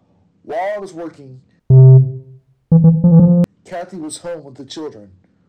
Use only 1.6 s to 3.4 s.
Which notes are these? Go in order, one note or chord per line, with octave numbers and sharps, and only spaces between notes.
C3
E3
E3
F3
E3
F3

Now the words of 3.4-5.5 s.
Kathy was home with the children.